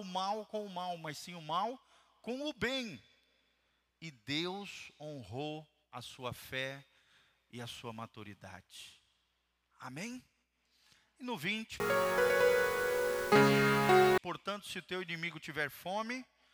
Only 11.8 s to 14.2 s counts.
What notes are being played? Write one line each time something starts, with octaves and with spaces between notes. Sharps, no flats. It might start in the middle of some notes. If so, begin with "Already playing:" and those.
Already playing: A#2 F#3 F#4 G#4 A#4
C#5
B4
C#5
B4
C#3 G#3 G#4
F#4